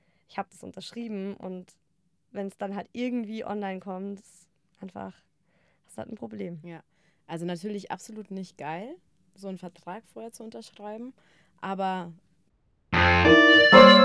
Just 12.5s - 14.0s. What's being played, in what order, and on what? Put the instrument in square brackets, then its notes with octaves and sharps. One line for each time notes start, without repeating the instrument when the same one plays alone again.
[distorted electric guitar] F2
[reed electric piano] D#4 E4 A#4 [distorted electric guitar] D5
[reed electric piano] G3 [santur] A#3 C5 C#5 [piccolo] E6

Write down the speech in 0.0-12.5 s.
ich habe das unterschrieben und wenn es dann halt irgendwie online kommt, ist einfach, hast du halt ein Problem. Ja. Also natürlich absolut nicht geil, so einen Vertrag vorher zu unterschreiben, aber